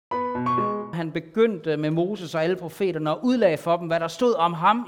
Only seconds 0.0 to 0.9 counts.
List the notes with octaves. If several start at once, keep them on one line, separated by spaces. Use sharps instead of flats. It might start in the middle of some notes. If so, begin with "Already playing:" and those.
B3 B5
B2
C#6
G#3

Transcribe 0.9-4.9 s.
han begyndte med Moses og alle profeterne og udlagde for dem, hvad der stod om ham